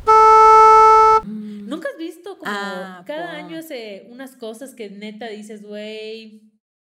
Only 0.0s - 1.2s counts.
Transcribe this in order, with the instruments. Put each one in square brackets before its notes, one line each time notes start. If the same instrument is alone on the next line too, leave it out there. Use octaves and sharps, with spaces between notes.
[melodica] A4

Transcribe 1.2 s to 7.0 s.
Mm. ¿Nunca has visto como ah, cada año hace unas cosas que neta dices, güey,